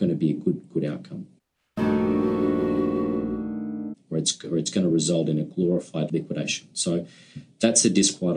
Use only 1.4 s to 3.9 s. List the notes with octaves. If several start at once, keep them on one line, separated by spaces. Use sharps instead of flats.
A#1 G2 D3 D#3 A3 F#4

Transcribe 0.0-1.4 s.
going to be a good good outcome,